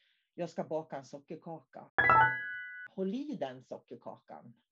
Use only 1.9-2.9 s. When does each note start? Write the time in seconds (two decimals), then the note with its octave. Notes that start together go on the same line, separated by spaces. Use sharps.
1.98 G#6
2.04 B6
2.10 E6
2.15 A5
2.21 F#6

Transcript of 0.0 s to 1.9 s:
jag ska baka en sockerkaka.